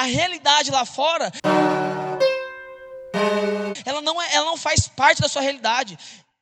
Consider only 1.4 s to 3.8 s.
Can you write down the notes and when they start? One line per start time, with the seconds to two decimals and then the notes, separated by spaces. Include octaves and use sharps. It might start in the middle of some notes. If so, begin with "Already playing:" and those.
1.44 B2 D3 F#3
2.20 C5
3.14 G3 G#3